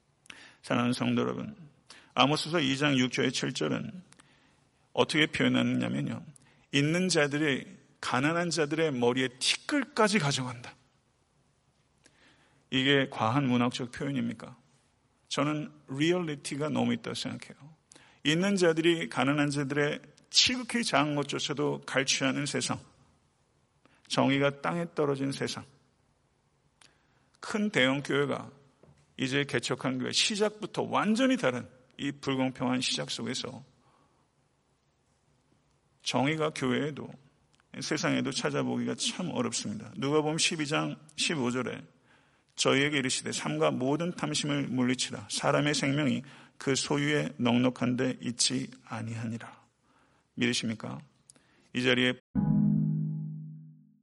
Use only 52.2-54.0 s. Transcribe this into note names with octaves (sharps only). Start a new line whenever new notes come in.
D#3 F#3 G#3 B3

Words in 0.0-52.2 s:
사랑하는 성도 여러분, 아모스서 2장 6절의 7절은 어떻게 표현하느냐면요. 있는 자들이 가난한 자들의 머리에 티끌까지 가져간다. 이게 과한 문학적 표현입니까? 저는 리얼리티가 너무 있다고 생각해요. 있는 자들이 가난한 자들의 지극히 작은 것조차도 갈취하는 세상. 정의가 땅에 떨어진 세상. 큰 대형 교회가 이제 개척한 교회 시작부터 완전히 다른 이 불공평한 시작 속에서 정의가 교회에도 세상에도 찾아보기가 참 어렵습니다. 누가 보면 12장 15절에 저희에게 이르시되 삶과 모든 탐심을 물리치라 사람의 생명이 그 소유에 넉넉한데 있지 아니하니라. 믿으십니까? 이 자리에